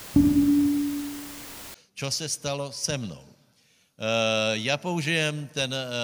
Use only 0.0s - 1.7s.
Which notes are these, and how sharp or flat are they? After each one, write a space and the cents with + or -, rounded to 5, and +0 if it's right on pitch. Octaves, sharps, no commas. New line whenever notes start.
D4 -30